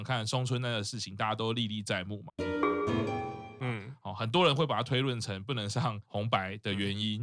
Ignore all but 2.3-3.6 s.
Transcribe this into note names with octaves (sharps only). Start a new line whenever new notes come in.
D4 A#4 B4
G#4
A2 C3 B3
G5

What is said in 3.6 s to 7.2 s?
嗯，哦，很多人会把它推论成不能上红白的原因。